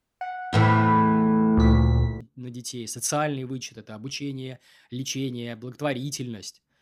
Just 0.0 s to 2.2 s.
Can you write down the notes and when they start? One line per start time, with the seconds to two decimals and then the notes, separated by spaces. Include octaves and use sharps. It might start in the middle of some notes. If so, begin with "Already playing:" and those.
0.21 F#5
0.53 E2 A2 E3
1.57 D2 A#2 B6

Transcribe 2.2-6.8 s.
на детей, социальный вычет– это обучение, лечение, благотворительность.